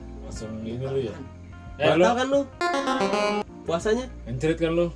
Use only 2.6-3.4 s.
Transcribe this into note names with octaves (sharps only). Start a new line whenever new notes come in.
F4
C#4
C4
G3
G#3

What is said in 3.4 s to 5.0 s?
puasanya? ngerit kan lu.